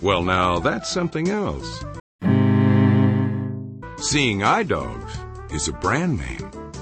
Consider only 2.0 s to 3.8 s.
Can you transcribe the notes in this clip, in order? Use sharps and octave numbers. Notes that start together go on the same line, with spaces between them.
G#2 C3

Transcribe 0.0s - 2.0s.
Well, now that's something else.